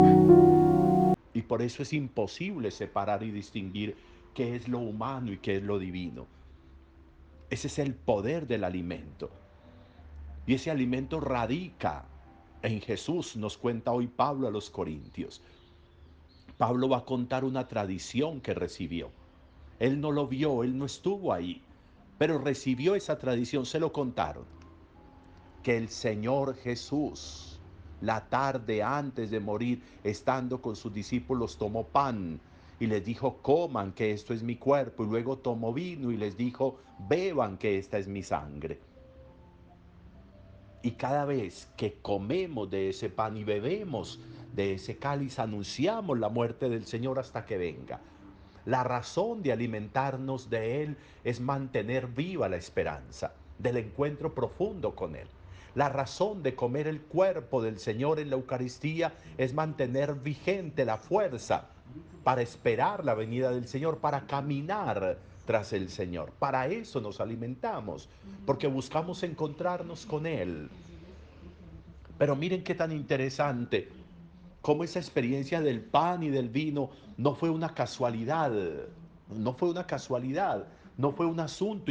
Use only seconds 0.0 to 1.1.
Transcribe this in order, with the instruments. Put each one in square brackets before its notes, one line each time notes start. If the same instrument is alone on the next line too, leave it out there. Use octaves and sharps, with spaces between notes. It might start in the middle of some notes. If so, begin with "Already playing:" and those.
Already playing: [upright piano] F#2 D#3 F#4
F4